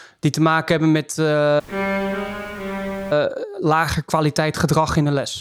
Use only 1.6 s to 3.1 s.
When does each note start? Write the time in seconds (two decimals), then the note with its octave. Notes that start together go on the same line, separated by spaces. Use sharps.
1.69 G3
2.14 G#3
2.58 G3